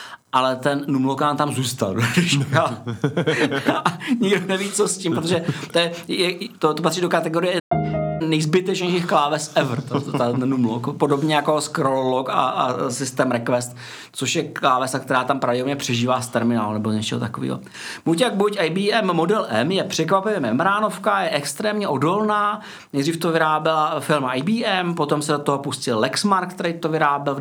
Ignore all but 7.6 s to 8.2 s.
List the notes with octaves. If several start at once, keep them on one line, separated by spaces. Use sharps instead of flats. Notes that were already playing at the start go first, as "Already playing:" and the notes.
D#2 D#3 G#3 F5
D#5